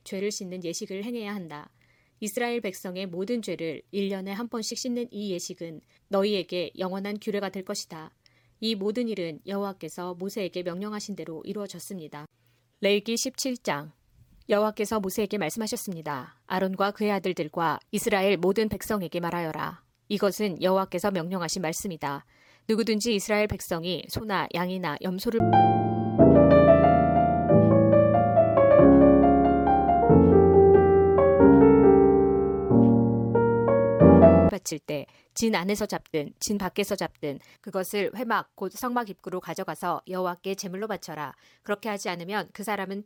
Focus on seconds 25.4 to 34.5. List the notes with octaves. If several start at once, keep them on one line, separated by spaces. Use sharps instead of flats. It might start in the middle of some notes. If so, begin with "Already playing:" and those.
Already playing: A2 F3 A3 F5
G5
E2 C#3 E3 G3 A#3 E5
D5
D5
E5
F5
F5
A2 E3 G3 D5
C#5
D5
F5
E5
C#5
D5
C#2 C#3 F3 C#5
D5
F5
F5
G5
F5
A#4
F2 E3 A#3 C#4 A4
G4
G4
G4
C#5
C#2 C#3 G3 A#4
A4
G4
A#2 G3 A#3 C#4
A#4
C#5
F2 E3 G3 A#3 C#4 D5
E5